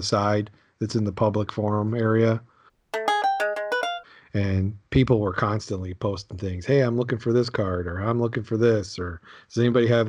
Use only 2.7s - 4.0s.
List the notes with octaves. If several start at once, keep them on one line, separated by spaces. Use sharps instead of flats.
A3
G#4
G5
G#3
G#3
B4
F5